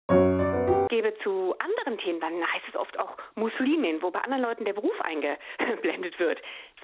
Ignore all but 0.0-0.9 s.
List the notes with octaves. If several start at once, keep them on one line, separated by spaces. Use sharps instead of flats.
F#2 C#5
D5
B3
G4